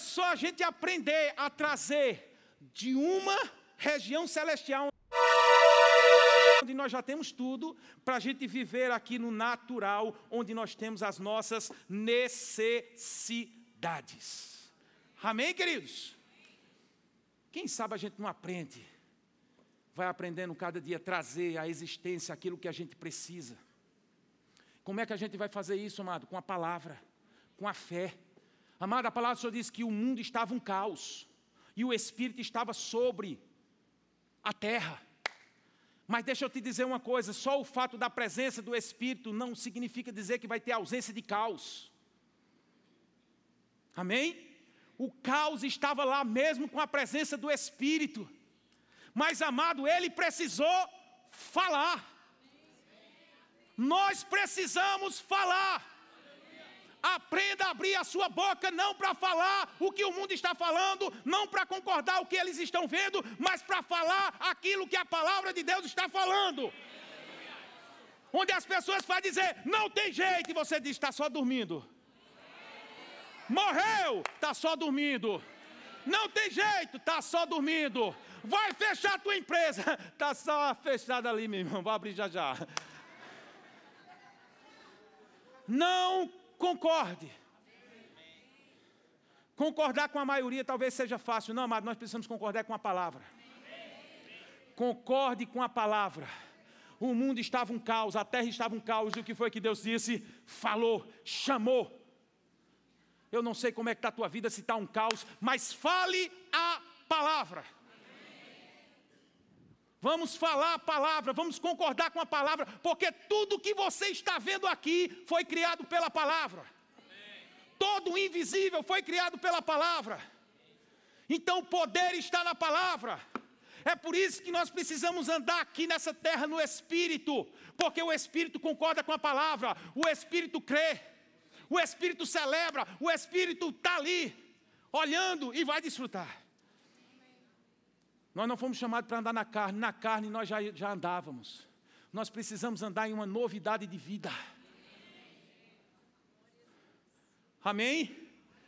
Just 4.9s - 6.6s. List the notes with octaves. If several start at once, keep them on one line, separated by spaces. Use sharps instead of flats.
B4 D5 E5 A#5